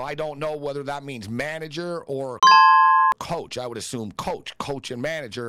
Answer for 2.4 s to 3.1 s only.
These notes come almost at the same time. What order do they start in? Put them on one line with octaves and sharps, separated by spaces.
C6 G#6 A5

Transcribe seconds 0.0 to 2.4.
I don't know whether that means manager or